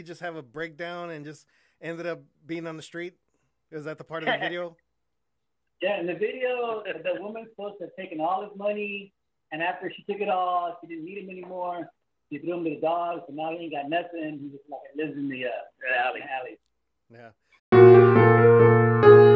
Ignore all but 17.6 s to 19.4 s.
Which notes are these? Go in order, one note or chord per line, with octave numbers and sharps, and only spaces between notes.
A#2 F#4
G4
A#2 A4
A#4
A#2 A4
A#2 G#4